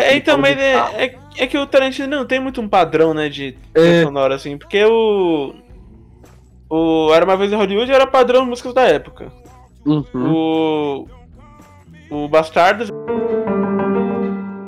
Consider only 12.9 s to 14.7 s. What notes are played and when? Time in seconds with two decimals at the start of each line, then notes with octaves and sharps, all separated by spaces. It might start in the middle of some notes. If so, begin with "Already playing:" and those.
Already playing: D3 A3
13.08 A#3
13.16 A3
13.32 A3
13.47 G3
13.63 G3
13.79 G3
13.95 A#3
14.10 G3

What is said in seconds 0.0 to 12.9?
Aquele então, mas é, é, é que o Tarantino não tem muito um padrão, né, de É. sonora, assim, porque o. O Era uma vez em Hollywood era padrão músicas da época. Uhum. O. O Bastardos